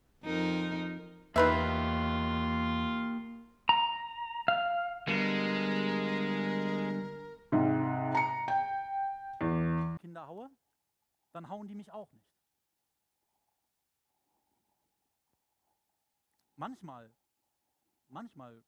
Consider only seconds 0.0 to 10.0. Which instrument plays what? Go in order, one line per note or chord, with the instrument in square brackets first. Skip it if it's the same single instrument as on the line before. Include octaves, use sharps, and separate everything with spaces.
[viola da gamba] F2 D#4 A#4
[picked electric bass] E2 [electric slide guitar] A#3 G4 [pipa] D#4 B4 E5 [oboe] F4
[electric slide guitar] A#5
F5
[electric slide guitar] D3 G3 B3 [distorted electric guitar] G#3 [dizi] A#4
[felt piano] G#2 C3
A#5 C#7
G5
E2